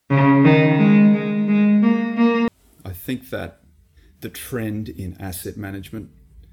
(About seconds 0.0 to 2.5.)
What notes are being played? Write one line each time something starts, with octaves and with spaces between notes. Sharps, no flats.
C#3
D#3
G#3
G#3
G#3
A#3
A#3